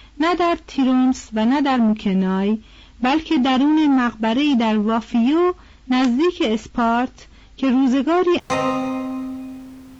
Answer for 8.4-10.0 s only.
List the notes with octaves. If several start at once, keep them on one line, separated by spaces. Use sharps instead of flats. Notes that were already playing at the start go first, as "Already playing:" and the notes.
C4 D#5 A#5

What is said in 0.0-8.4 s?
نه در تیرونس و نه در موکنای بلکه درون مقبره در وافیو نزدیک اسپارت که روزگاری